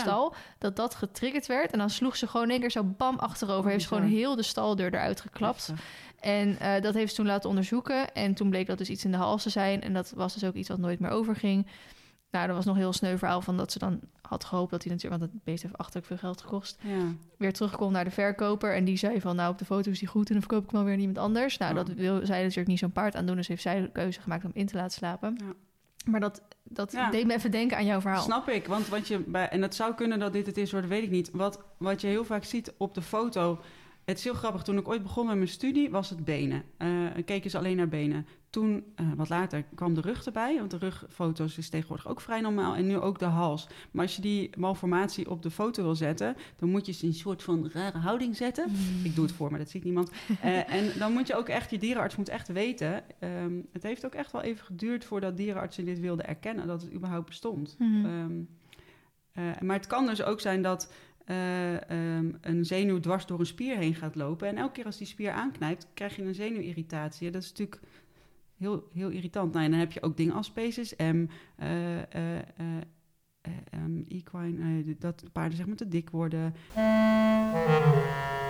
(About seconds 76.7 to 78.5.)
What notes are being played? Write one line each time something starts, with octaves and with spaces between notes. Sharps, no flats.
A3
E3
D#3
D3
C#3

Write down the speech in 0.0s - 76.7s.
stal, dat dat getriggerd werd. En dan sloeg ze gewoon één keer zo bam achterover. Oh, heeft ze gewoon heel de staldeur eruit geklapt. Heftig. En uh, dat heeft ze toen laten onderzoeken. En toen bleek dat dus iets in de hals te zijn. En dat was dus ook iets wat nooit meer overging. Nou, dat was nog heel sneu verhaal van dat ze dan had gehoopt dat hij natuurlijk, want het beest heeft achterlijk veel geld gekost, Ja. weer terugkomt naar de verkoper. En die zei van, nou, op de foto is die goed en dan verkoop ik hem alweer aan iemand anders. Nou, dat wil zij natuurlijk niet zo'n paard aan doen, dus heeft zij de keuze gemaakt om in te laten slapen. Ja. Maar dat, dat Ja. deed me even denken aan jouw verhaal. Snap ik, want wat je bij, en het zou kunnen dat dit het is, hoor, dat weet ik niet. Wat, wat je heel vaak ziet op de foto. Het is heel grappig. Toen ik ooit begon met mijn studie, was het benen. Uh, keken ze alleen naar benen. Toen, uh, wat later, kwam de rug erbij. Want de rugfoto's is tegenwoordig ook vrij normaal. En nu ook de hals. Maar als je die malformatie op de foto wil zetten... dan moet je ze in een soort van rare houding zetten. Mm. Ik doe het voor, maar dat ziet niemand. Uh, en dan moet je ook echt, je dierenarts moet echt weten... Um, het heeft ook echt wel even geduurd voordat dierenartsen dit wilden erkennen... dat het überhaupt bestond. Mhm. Um, maar het kan dus ook zijn dat... Uh, um, een zenuw dwars door een spier heen gaat lopen. En elke keer als die spier aanknijpt, krijg je een zenuwirritatie. Dat is natuurlijk heel, heel irritant. Nou, en dan heb je ook dingen als PCSM, uh, um, equine, dat paarden zeg maar te dik worden.